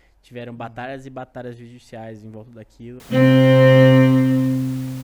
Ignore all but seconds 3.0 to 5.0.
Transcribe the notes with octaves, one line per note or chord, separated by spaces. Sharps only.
C3 C4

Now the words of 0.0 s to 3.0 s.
tiveram batalhas e batalhas judiciais em volta daquilo.